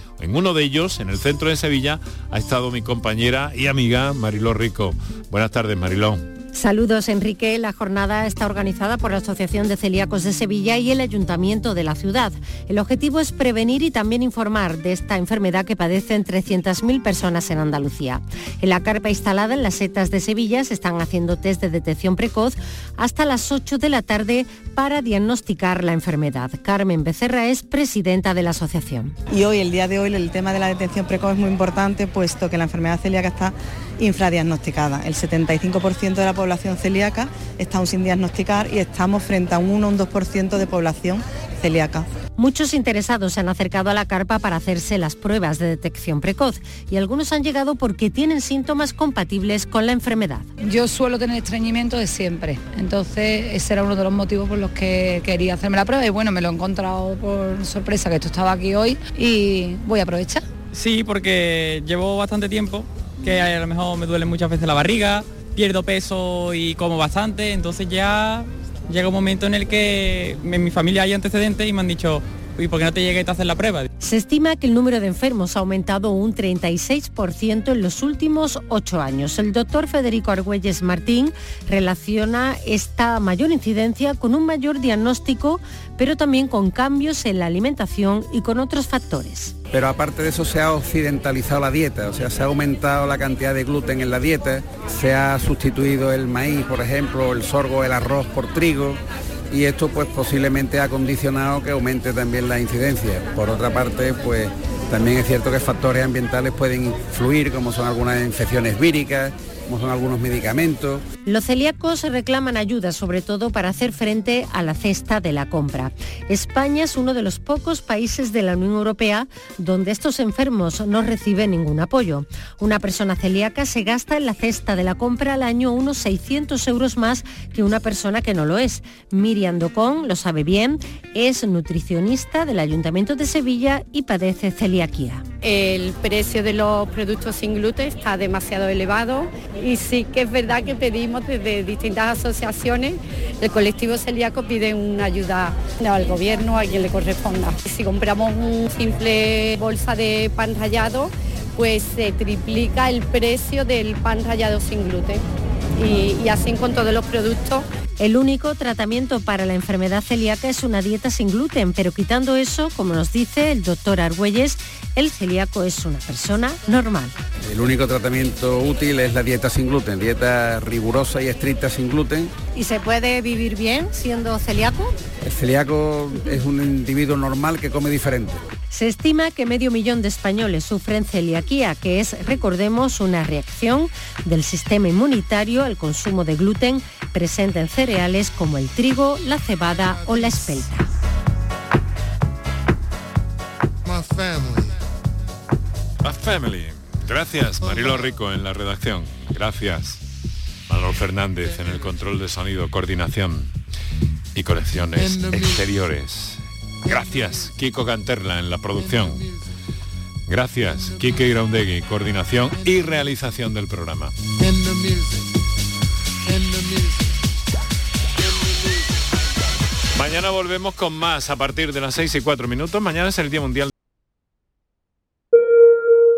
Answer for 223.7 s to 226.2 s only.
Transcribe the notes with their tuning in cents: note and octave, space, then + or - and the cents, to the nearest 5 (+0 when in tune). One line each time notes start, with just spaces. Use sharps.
A#4 -5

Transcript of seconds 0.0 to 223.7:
En uno de ellos, en el centro de Sevilla, ha estado mi compañera y amiga Mariló Rico. Buenas tardes, Mariló. Saludos Enrique. La jornada está organizada por la Asociación de Celíacos de Sevilla y el Ayuntamiento de la ciudad. El objetivo es prevenir y también informar de esta enfermedad que padecen 300.000 personas en Andalucía. En la carpa instalada en las setas de Sevilla se están haciendo test de detección precoz hasta las 8 de la tarde para diagnosticar la enfermedad. Carmen Becerra es presidenta de la asociación. Y hoy, el día de hoy, el tema de la detención precoz es muy importante, puesto que la enfermedad celíaca está infradiagnosticada. El 75% de la población celíaca está aún sin diagnosticar y estamos frente a un 1 o un 2% de población celíaca. Muchos interesados se han acercado a la carpa para hacerse las pruebas de detección precoz y algunos han llegado porque tienen síntomas compatibles con la enfermedad. Yo suelo tener estreñimiento de siempre, entonces ese era uno de los motivos por los que quería hacerme la prueba y bueno, me lo he encontrado por sorpresa que esto estaba aquí hoy y voy a aprovechar. Sí, porque llevo bastante tiempo, que a lo mejor me duele muchas veces la barriga, pierdo peso y como bastante, entonces ya llega un momento en el que en mi familia hay antecedentes y me han dicho, uy, ¿por qué no te llegues a hacer la prueba? Se estima que el número de enfermos ha aumentado un 36% en los últimos ocho años. El doctor Federico Argüelles Martín relaciona esta mayor incidencia con un mayor diagnóstico, pero también con cambios en la alimentación y con otros factores. Pero aparte de eso se ha occidentalizado la dieta, o sea, se ha aumentado la cantidad de gluten en la dieta, se ha sustituido el maíz, por ejemplo, el sorgo, el arroz por trigo y esto pues posiblemente ha condicionado que aumente también la incidencia. Por otra parte, pues también es cierto que factores ambientales pueden influir, como son algunas infecciones víricas, como son algunos medicamentos. Los celíacos reclaman ayuda, sobre todo para hacer frente a la cesta de la compra. España es uno de los pocos países de la Unión Europea donde estos enfermos no reciben ningún apoyo. Una persona celíaca se gasta en la cesta de la compra al año unos 600 euros más que una persona que no lo es. Miriam Docón lo sabe bien, es nutricionista del Ayuntamiento de Sevilla y padece celiaquía. El precio de los productos sin gluten está demasiado elevado y sí que es verdad que pedimos desde distintas asociaciones, el colectivo celíaco pide una ayuda al gobierno, a quien le corresponda. Si compramos un simple bolsa de pan rallado, pues se triplica el precio del pan rallado sin gluten. Y, y así con todos los productos El único tratamiento para la enfermedad celíaca es una dieta sin gluten, pero quitando eso, como nos dice el doctor Argüelles, el celíaco es una persona normal. El único tratamiento útil es la dieta sin gluten, dieta rigurosa y estricta sin gluten. ¿Y se puede vivir bien siendo celíaco? El celíaco es un individuo normal que come diferente. Se estima que medio millón de españoles sufren celiaquía, que es, recordemos, una reacción del sistema inmunitario al consumo de gluten presente en cereales como el trigo, la cebada o la espelta. My family. My family. Gracias, Marilo Rico en la redacción. Gracias, Manolo Fernández en el control de sonido, coordinación y colecciones exteriores. Gracias, Kiko Canterla en la producción. Gracias, Kike Iraundegui, coordinación y realización del programa. Mañana volvemos con más a partir de las 6 y 4 minutos. Mañana es el Día Mundial